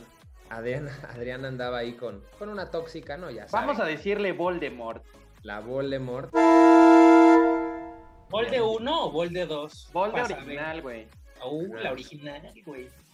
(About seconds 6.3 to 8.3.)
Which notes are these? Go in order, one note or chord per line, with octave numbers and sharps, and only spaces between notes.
E4 A#4 F5 A5